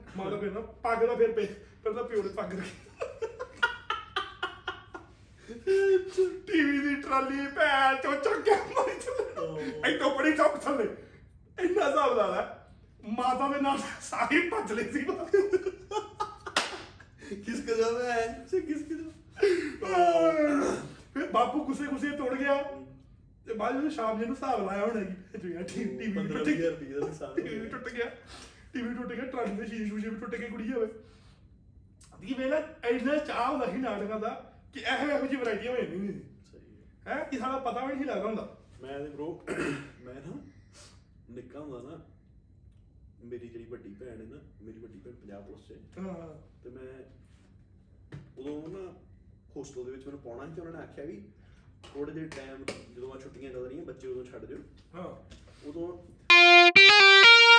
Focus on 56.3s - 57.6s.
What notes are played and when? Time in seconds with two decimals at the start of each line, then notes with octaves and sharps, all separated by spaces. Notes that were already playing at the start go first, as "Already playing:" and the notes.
Already playing: F4
56.76 G4
56.89 G#4
57.00 G4
57.23 A#4